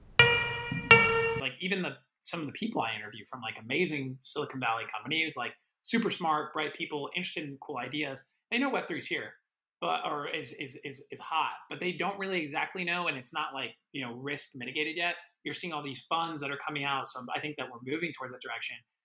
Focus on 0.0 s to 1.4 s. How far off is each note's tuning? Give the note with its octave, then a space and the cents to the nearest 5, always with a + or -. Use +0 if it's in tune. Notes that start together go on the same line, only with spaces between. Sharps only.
A#4 +25
A#4 -40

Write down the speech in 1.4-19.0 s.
Like even the some of the people I interview from like amazing Silicon Valley companies, like super smart, bright people interested in cool ideas. They know Web three is here, but or is, is is is hot, but they don't really exactly know, and it's not like you know risk mitigated yet. You're seeing all these funds that are coming out, so I think that we're moving towards that direction.